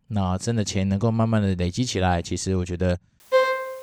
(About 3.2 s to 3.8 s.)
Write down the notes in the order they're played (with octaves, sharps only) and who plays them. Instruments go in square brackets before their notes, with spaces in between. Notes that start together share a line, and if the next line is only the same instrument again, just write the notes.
[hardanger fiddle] C5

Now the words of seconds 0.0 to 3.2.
那真的钱能够慢慢的累积起来，其实我觉得